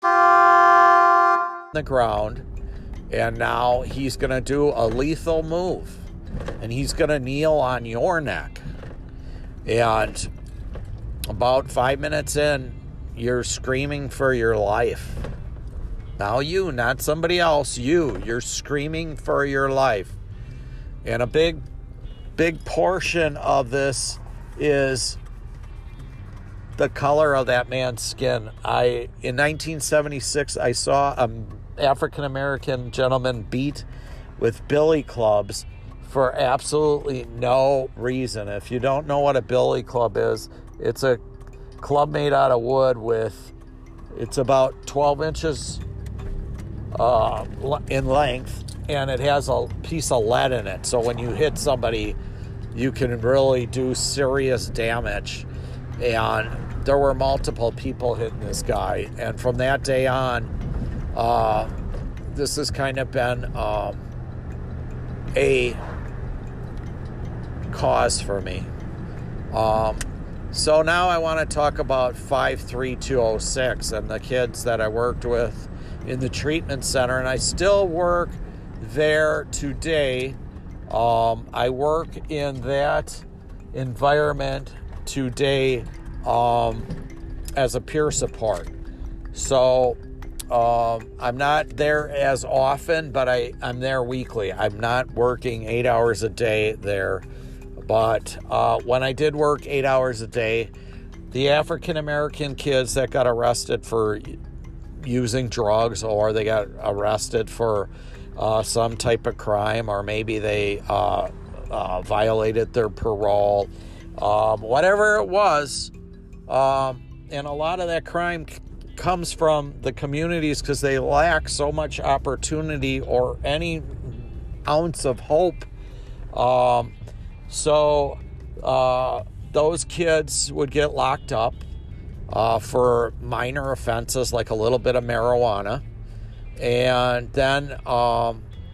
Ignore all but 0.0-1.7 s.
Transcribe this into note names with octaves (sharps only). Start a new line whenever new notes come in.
F4 G4